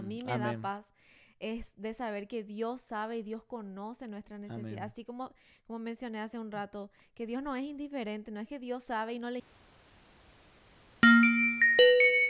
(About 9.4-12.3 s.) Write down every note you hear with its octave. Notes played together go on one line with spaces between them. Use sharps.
A#3
D7
A#6
B4
C#7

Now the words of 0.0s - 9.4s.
Mm, mí me amén. da paz. Es de saber que Dios sabe y Dios conoce nuestra necesidad. Amén. Así como, como mencioné hace un rato, que Dios no es indiferente, no es que Dios sabe y no le